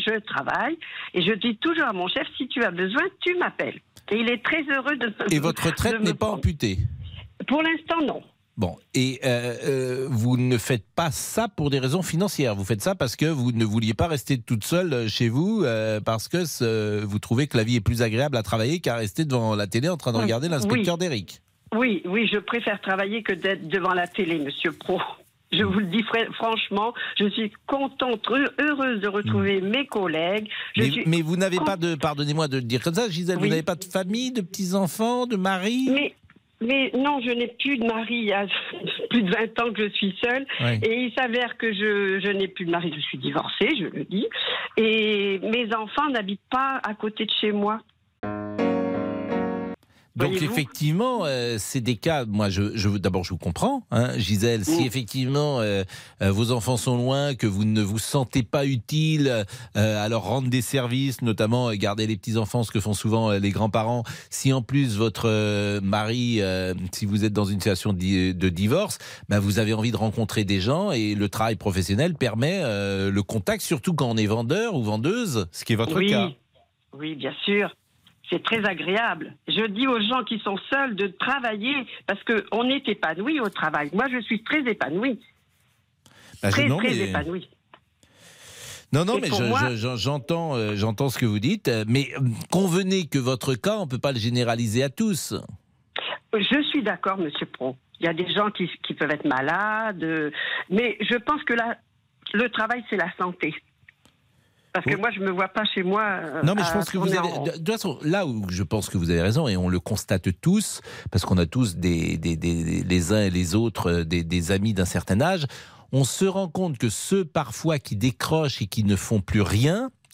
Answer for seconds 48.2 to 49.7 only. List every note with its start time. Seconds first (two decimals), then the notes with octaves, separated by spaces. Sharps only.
48.23 G#2
48.58 F#3 A#3 C#4
48.94 G#2
49.29 F#3 A#3 C#4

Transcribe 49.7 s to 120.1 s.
Donc effectivement, euh, c'est des cas. Moi, je, je d'abord, je vous comprends, hein, Gisèle. Si Mm. effectivement euh, euh, vos enfants sont loin, que vous ne vous sentez pas utile euh, à leur rendre des services, notamment garder les petits enfants, ce que font souvent les grands-parents. Si en plus votre mari, si vous êtes dans une situation de divorce, ben vous avez envie de rencontrer des gens et le travail professionnel permet le contact, surtout quand on est vendeur ou vendeuse, ce qui est votre oui, cas. oui, bien sûr. C'est très agréable. Je dis aux gens qui sont seuls de travailler parce qu'on est épanoui au travail. Moi, je suis très épanouie. Ben, très, non, très mais- épanouie. Non, non, Et mais je- je- euh, j'entends ce que vous dites, euh, mais euh, convenez que votre cas, on peut pas le généraliser à tous. Je suis d'accord, Monsieur Pro. Il y a des gens qui, qui peuvent être malades, mais je pense que là, le travail, c'est la santé. Parce que Oui. moi, je me vois pas chez moi. euh, Non, mais je pense que vous avez. en. De toute façon, là où je pense que vous avez raison, et on le constate tous, parce qu'on a tous des, des- des- les uns et les autres euh, des, des amis d'un certain âge, on se rend compte que ceux parfois qui décrochent et qui ne font plus rien,